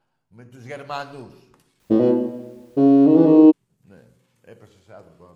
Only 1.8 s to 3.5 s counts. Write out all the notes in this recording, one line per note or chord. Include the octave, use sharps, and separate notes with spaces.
A2
B2
C#3
D#3
E3
D#3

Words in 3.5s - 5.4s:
Ναι, έπεσε σε άνθρωπο να